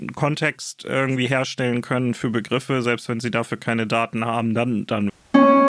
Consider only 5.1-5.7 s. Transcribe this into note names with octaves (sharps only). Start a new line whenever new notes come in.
C#4